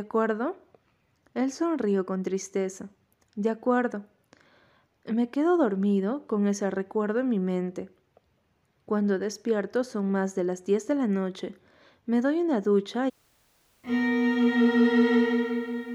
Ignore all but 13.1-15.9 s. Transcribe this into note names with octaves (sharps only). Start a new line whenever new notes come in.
B3 A#4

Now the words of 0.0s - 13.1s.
acuerdo? Él sonrió con tristeza. De acuerdo. Me quedo dormido con ese recuerdo en mi mente. Cuando despierto son más de las diez de la noche. Me doy una ducha